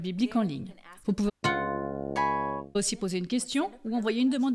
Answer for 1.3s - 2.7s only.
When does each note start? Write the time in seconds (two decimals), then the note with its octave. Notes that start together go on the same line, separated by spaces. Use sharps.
1.44 C#2 F4 F#5
2.16 C#5 G#5 B5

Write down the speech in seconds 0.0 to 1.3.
biblique en ligne. Vous pouvez